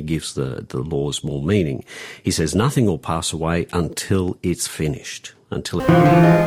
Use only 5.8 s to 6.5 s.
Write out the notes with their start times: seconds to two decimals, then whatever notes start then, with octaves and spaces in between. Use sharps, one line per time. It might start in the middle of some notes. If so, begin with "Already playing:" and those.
Already playing: C4
5.88 E3 F3
6.00 D3
6.05 F3
6.11 E3
6.23 G#3